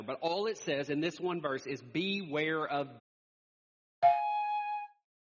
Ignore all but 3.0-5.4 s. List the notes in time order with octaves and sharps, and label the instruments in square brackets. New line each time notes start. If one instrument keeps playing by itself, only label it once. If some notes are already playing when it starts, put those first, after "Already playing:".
[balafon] F5 [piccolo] G#5